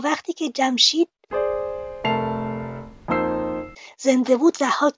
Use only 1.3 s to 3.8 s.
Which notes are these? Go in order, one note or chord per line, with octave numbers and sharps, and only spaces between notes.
G#4 C5 D5
F1 A3 A#4 A5 C7 F7
F2 A#3 D#4 C5 E6 C7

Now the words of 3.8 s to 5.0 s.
زنده بود ضحاک